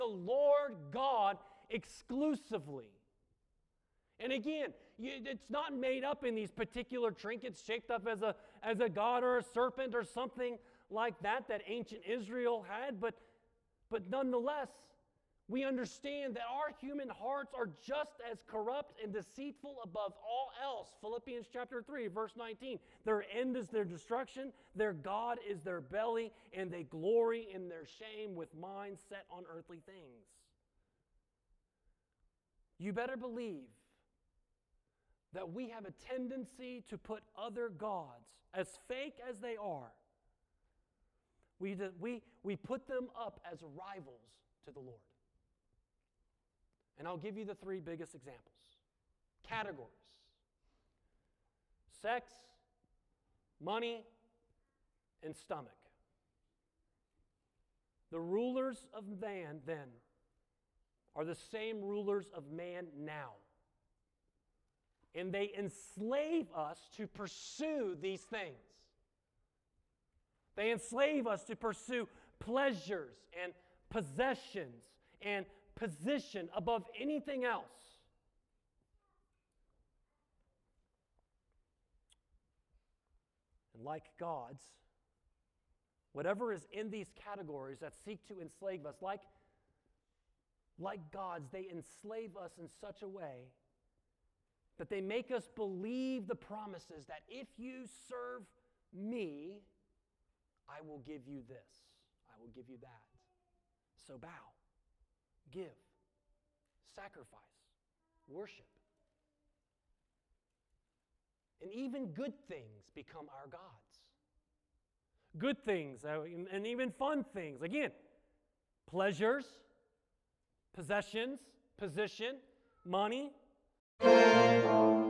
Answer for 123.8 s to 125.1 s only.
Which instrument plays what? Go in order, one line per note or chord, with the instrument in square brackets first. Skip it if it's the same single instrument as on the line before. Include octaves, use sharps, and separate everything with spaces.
[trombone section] A3 [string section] A#3 F4 C5
[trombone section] A#2
A2